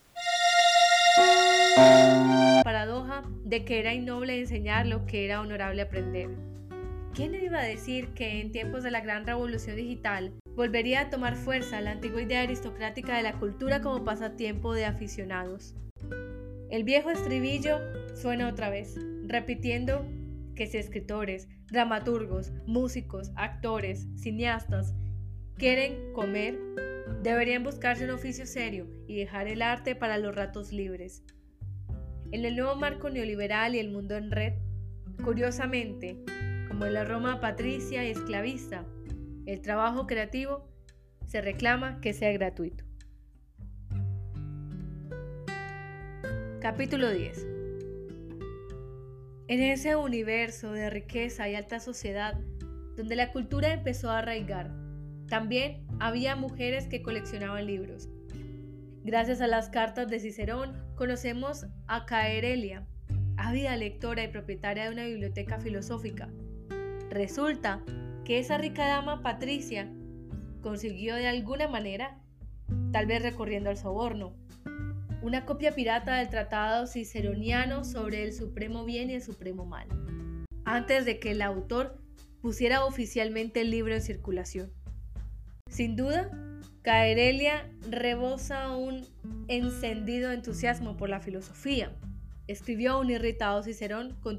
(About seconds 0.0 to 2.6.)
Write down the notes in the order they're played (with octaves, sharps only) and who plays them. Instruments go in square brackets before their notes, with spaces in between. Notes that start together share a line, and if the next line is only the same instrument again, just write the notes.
[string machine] F5 A#6
[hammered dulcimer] F#4 G#5
C3
[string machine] G5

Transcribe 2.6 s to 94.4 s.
paradoja de que era innoble enseñar lo que era honorable aprender. ¿Quién iba a decir que en tiempos de la gran revolución digital volvería a tomar fuerza la antigua idea aristocrática de la cultura como pasatiempo de aficionados. El viejo estribillo suena otra vez, repitiendo que si escritores, dramaturgos, músicos, actores, cineastas quieren comer, deberían buscarse un oficio serio y dejar el arte para los ratos libres. En el nuevo marco neoliberal y el mundo en red, curiosamente, como en la Roma patricia y esclavista, el trabajo creativo se reclama que sea gratuito. Capítulo 10. En ese universo de riqueza y alta sociedad, donde la cultura empezó a arraigar, también había mujeres que coleccionaban libros. Gracias a las cartas de Cicerón, conocemos a Caerelia, ávida lectora y propietaria de una biblioteca filosófica. Resulta que esa rica dama Patricia consiguió de alguna manera, tal vez recorriendo al soborno, una copia pirata del tratado ciceroniano sobre el supremo bien y el supremo mal, antes de que el autor pusiera oficialmente el libro en circulación. Sin duda, Caerelia rebosa un encendido entusiasmo por la filosofía. Escribió un irritado Cicerón con